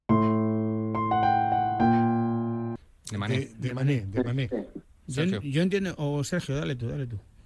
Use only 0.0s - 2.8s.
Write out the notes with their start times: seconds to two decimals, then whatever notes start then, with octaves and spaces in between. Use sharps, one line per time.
0.09 A2 C6
0.95 C6
1.11 F#5
1.23 G5
1.52 F#5
1.79 A#2 G5